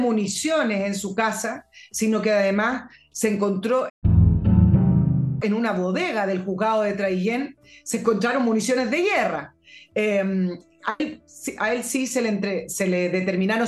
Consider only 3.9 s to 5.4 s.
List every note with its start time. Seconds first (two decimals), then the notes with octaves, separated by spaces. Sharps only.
4.05 G1 E2 G#2
4.44 E2 A2 F#3
4.73 C3 D#3 F#3 G3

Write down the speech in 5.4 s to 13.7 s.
en una bodega del juzgado de Traillén, se encontraron municiones de guerra. Em, a, él, sí se le, determinaron